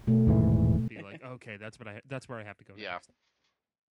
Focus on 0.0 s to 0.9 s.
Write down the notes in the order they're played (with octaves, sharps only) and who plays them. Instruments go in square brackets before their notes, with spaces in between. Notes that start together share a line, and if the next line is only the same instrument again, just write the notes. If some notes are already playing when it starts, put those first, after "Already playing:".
[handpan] B2 A3
[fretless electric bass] D#1 G#2 E3